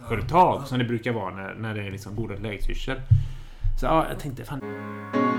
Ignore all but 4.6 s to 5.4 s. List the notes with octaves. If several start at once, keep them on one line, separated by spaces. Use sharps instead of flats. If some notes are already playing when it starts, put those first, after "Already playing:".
Already playing: G#2 G#3 C#4
B2 G#3 C#4 C#5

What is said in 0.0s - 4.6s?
höll tag som det brukar vara när, när det är liksom goda lägesyrsel. Så ja, jag tänkte fan